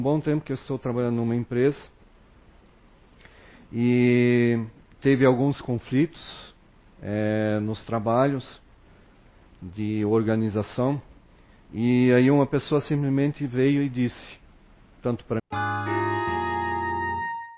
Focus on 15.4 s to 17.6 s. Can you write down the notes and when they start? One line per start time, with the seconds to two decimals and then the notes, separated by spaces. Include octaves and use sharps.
15.52 G#2 D4 F4 G#4 G#5 D6 F#6
15.86 E4 F4 G4 A#5
16.27 F2 A#2 G3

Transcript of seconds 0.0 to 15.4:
bom tempo que eu estou trabalhando numa empresa e teve alguns conflitos é, nos trabalhos de organização. E aí uma pessoa simplesmente veio e disse, tanto para